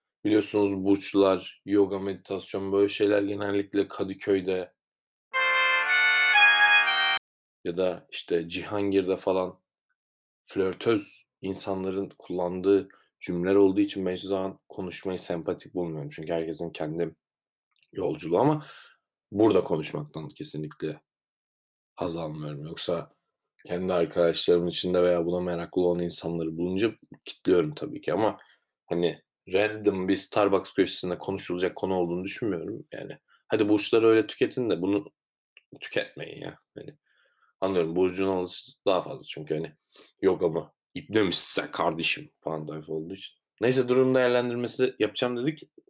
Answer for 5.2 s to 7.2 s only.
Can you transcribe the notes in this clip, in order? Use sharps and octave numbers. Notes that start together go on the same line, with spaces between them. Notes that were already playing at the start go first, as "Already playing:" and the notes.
A3 D4 F4 C5
F#5
A#3 D#4 F#4 G#5
G5